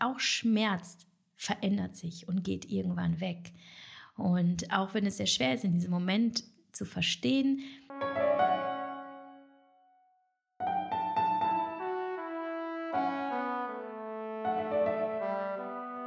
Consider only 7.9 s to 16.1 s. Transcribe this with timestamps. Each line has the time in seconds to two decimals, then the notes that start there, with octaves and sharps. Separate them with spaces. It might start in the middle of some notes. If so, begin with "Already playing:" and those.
Already playing: C#4
8.01 C#5
8.16 E5
8.20 D5
8.39 F#5
10.60 F#5
10.67 G5
10.92 A5
11.16 A5
11.41 E4 A5
11.80 F#4
12.17 E4
12.93 C#4 F#5
13.31 B3
13.69 A3
14.45 F#5
14.58 E5
14.71 D5
14.86 E5
15.20 G3
15.58 B3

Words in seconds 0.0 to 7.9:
Auch Schmerz verändert sich und geht irgendwann weg. Und auch wenn es sehr schwer ist, in diesem Moment zu verstehen,